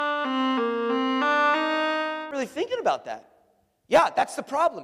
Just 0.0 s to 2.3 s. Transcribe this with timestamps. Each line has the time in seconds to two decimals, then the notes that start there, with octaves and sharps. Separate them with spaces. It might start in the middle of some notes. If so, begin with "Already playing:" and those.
Already playing: D4
0.24 C4
0.57 A#3
0.89 C4
1.20 D4
1.53 D#4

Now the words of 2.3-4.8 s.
really thinking about that. Yeah, that's the problem,